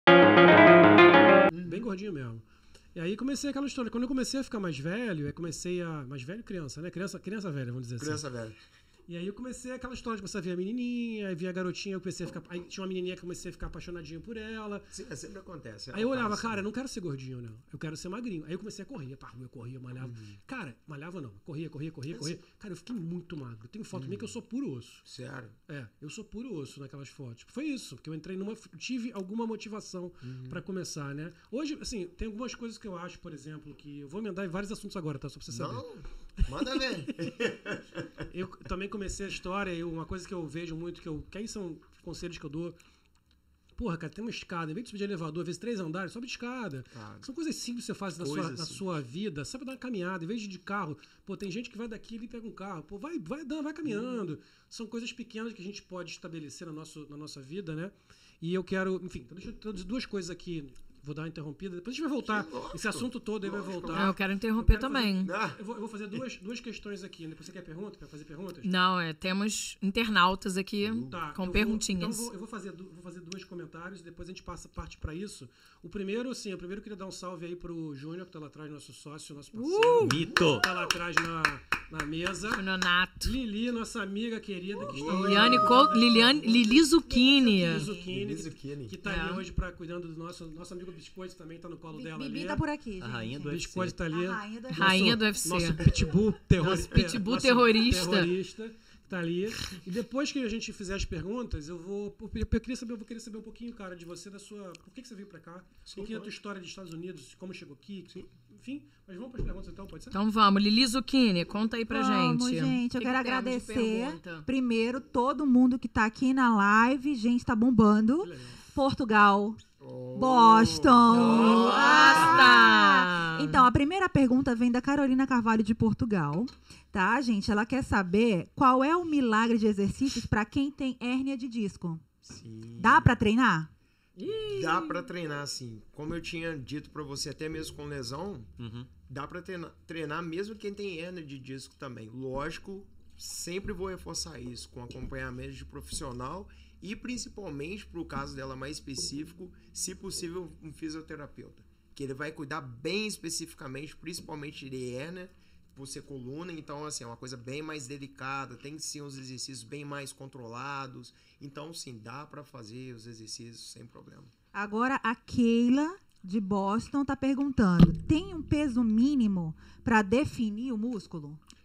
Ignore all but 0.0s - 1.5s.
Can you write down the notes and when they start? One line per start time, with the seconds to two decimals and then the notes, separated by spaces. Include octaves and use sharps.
0.07 F3 C#4
0.22 G#2
0.37 F3 C#4
0.48 D#4
0.52 G#2
0.57 E4
0.67 F3
0.84 G#2
0.98 F3 F4
1.14 G#2 C#4
1.29 G3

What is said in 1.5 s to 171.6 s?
Uhum. Bem gordinho mesmo. E aí comecei aquela história. Quando eu comecei a ficar mais velho, aí comecei a. Mais velho, criança, né? Criança, criança velha, vamos dizer assim. Criança velha. E aí eu comecei aquela história de começar a ver a menininha, aí via a garotinha, eu comecei a ficar. Aí tinha uma menininha que eu comecei a ficar apaixonadinho por ela. Sim, é, sempre acontece. é Aí eu olhava, cara, eu não quero ser gordinho, não. Eu quero ser magrinho. Aí eu comecei a correr, pá, eu corria, malhava. Cara, malhava não. Corria, corria, corria, corria. Cara, eu fiquei muito magro. Tem foto minha que eu sou puro osso. Sério. É, eu sou puro osso naquelas fotos. Foi isso, porque eu entrei numa. Tive alguma motivação pra começar, né? Hoje, assim, tem algumas coisas que eu acho, por exemplo, que. Eu vou emendar em vários assuntos agora, tá? Só pra você saber. Não, manda ver. Eu também comecei a história e uma coisa que eu vejo muito, que eu. Que aí são conselhos que eu dou. Porra, cara, tem uma escada. Em vez de subir de elevador, vezes três andares, sobe de escada. Cara. São coisas simples que você faz na, sua, na sua vida. Sabe dar uma caminhada. Em vez de ir de carro, pô, tem gente que vai daqui e pega um carro. Pô, vai, vai dando, vai caminhando. São coisas pequenas que a gente pode estabelecer na, nosso, na nossa vida, né? E eu quero, enfim, então deixa eu introduzir duas coisas aqui. Vou dar uma interrompida. Depois a gente vai voltar. Lógico. Esse assunto todo aí vai voltar. Ah, eu quero interromper Eu quero também. Ah, Eu vou, eu vou fazer duas, duas questões aqui. Depois você quer pergunta? Quer fazer perguntas? Não, é, temos internautas aqui Tá, eu com vou- perguntinhas. então eu vou, eu vou fazer, vou fazer dois comentários e depois a gente passa parte para isso. O primeiro, assim, o primeiro eu queria dar um salve aí pro Júnior, que tá lá atrás, nosso sócio, nosso parceiro. Mito! Tá lá atrás na, na mesa. Nonato. Lili, nossa amiga querida, que está Liliane Col... Liliane... Lili Zucchini. Lili Zucchini, Lili que, Zucchini. que tá É. ali hoje para cuidando do nosso nosso amigo Biscoito também tá no colo dela Bibi ali. tá por aqui, gente. A rainha do O UFC. Biscoito tá ali. A rainha do Rainha do UFC. Nosso pitbull terrorista. Nosso pitbull terrorista. terrorista que tá ali. E depois que a gente fizer as perguntas, eu vou. Eu queria saber, eu vou querer saber um pouquinho, cara, de você, da sua. Por que, que você veio pra cá? um pouquinho da tua história dos Estados Unidos, como chegou aqui. Enfim, mas vamos para as perguntas então, pode ser? Então vamos, Lili Zucchini, conta aí pra Vamos, gente. gente. Eu Que quero que agradecer primeiro todo mundo que tá aqui na live. Gente, tá bombando. Portugal. Boston. Basta! Ah! Então, a primeira pergunta vem da Carolina Carvalho de Portugal. Tá, gente? Ela quer saber qual é o milagre de exercícios para quem tem hérnia de disco. Sim. Dá para treinar? Dá pra treinar, assim. Como eu tinha dito pra você, até mesmo com lesão, Uhum. dá pra treinar, treinar mesmo quem tem hernia de disco também. Lógico, sempre vou reforçar isso com acompanhamento de profissional e principalmente pro caso dela mais específico, se possível, um fisioterapeuta. Que ele vai cuidar bem especificamente, principalmente de hernia, por ser coluna, então assim, é uma coisa bem mais delicada, tem que ser uns exercícios bem mais controlados. Então, sim, dá pra fazer os exercícios sem problema. Agora a Keila de Boston tá perguntando: tem um peso mínimo para definir o músculo?